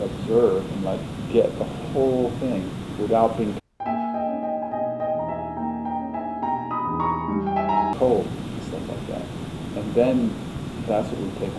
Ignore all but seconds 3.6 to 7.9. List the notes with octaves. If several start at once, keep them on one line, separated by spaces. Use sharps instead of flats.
G5
A#3 E5 G#5
D#5 G5
C#4
D#5 G5
G#5
B2 D#5 G5
D#5 G5
E2 A#5
E5 G#5
A#3 G5 A#5
G5 A#5
C#4
E5 G#5
B2 G5 A#5
B5 D#6
E2
A#5 C#6
G3
G5
E5 G#5
A#5
G#5